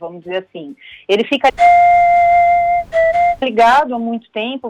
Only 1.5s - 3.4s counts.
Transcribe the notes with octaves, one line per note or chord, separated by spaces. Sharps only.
F5
E5
F5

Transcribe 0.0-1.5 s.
vamos dizer assim, ele fica